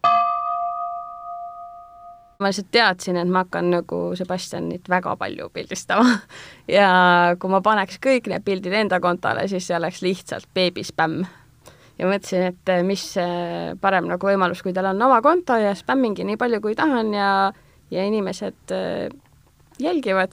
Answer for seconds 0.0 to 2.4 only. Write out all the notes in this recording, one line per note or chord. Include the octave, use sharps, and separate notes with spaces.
F5 D6 D#6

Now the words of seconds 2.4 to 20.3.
ma lihtsalt teadsin, et ma hakkan nagu Sebastianit väga palju pildistama. ja kui ma paneks kõik need pildid enda kontole, siis see oleks lihtsalt beebispämm. ja mõtlesin, et mis parem nagu võimalus, kui tal on oma konto ja spämmingi nii palju, kui tahan ja, ja inimesed jälgivad